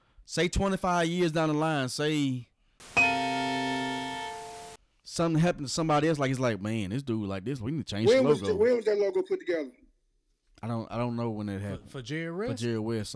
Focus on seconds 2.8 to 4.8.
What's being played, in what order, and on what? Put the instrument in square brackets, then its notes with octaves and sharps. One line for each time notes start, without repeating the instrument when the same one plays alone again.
[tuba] C3 [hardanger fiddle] A4 A#4 [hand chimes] F5 [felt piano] D#7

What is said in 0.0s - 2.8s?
Say twenty five years down the line, say